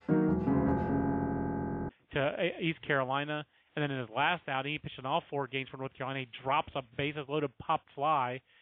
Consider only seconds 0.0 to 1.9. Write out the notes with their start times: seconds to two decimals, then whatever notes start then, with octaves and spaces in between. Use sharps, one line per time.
0.08 D#3 F#3 A#3 D#4
0.28 E1
0.47 D2 C#3
0.66 F1
0.89 C#3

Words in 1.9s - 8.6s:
to East Carolina, and then in his last outing, he pitched in all four games for North Carolina. He drops a bases loaded pop fly